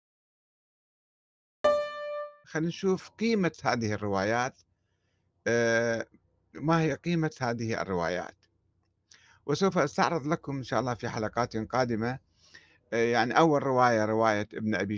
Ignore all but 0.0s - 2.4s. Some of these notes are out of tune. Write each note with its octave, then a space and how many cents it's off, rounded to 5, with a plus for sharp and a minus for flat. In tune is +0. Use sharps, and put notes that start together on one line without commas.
D5 +5